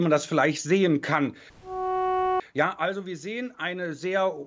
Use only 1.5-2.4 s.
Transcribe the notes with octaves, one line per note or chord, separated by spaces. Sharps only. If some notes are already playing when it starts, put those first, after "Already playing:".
F#4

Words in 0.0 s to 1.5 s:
man das vielleicht sehen kann.